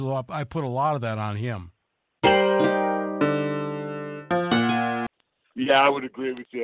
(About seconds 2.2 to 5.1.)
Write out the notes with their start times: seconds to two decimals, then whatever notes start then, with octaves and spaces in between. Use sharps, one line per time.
2.23 G3 A#4 C5 G5 C6 F#7
2.60 D#4 G4
3.21 D3
4.31 F3
4.51 A#2 F#5
4.69 G#5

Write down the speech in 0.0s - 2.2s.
I put a lot of that on him.